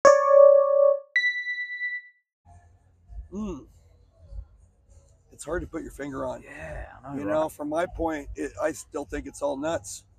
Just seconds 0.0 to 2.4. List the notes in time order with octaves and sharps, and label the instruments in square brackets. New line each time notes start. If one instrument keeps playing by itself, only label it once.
[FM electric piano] C#5 D5
B6